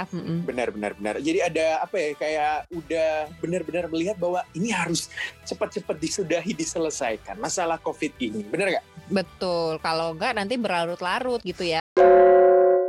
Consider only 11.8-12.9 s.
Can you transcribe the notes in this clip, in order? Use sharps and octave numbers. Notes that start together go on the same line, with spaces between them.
F#4 C5 C#5 F5